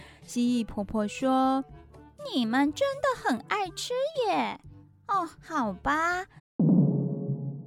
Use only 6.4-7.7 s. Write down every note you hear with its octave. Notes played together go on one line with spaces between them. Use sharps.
D#3
F3
C#3